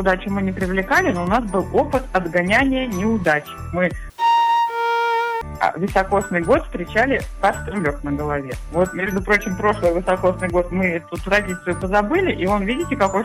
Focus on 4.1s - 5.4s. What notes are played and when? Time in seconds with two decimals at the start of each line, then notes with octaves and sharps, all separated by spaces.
4.20 A#5
4.71 A#4